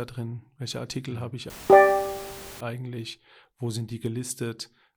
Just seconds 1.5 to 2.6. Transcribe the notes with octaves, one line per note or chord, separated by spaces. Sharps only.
G4 D5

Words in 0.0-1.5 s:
drin, welche Artikel habe ich